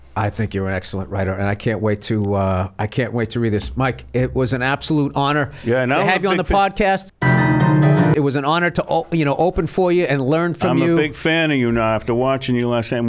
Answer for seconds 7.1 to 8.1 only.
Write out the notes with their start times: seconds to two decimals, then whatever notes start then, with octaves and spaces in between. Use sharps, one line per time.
7.21 F1 D2 C3 B5 G6 B6
7.37 D#4 A5 A6
7.60 D3 F#3 D#4 C5
7.82 G#4 D5 E5 G5
7.96 A#2 D3 E3 F#3 D4 D#4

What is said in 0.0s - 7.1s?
I think you're an excellent writer, and I can't wait to uh, I can't wait to read this, Mike. It was an absolute honor Yeah, to I'm have you on the fan- podcast.